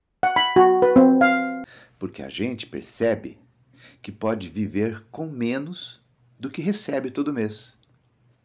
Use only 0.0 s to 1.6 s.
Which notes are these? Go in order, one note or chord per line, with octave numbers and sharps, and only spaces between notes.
F#5
B5
F#4
B4
C4
F5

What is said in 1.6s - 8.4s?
porque a gente percebe que pode viver com menos do que recebe todo mês.